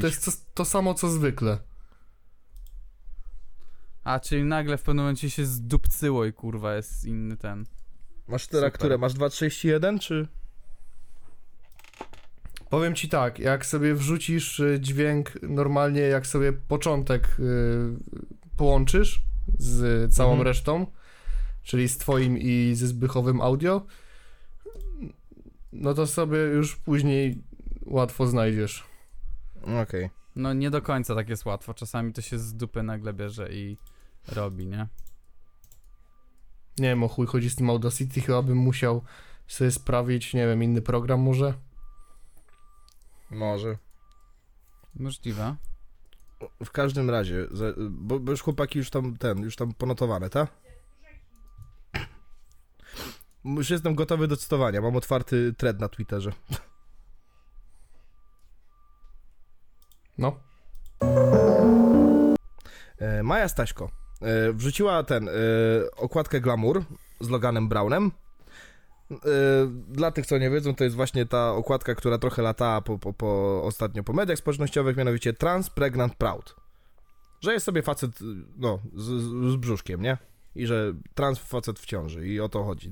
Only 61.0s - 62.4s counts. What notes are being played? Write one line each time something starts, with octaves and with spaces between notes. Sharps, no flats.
B2 C#5
C5
G#3 A4
F#4
A#3
D4